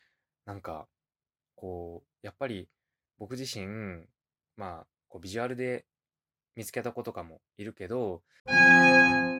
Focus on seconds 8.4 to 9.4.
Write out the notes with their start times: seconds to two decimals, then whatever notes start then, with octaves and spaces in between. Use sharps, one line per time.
8.50 F3 C4 G#5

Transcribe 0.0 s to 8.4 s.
なんか、こう、やっぱり僕自身、まあ、こうビジュアルで見つけた子とかもいるけど、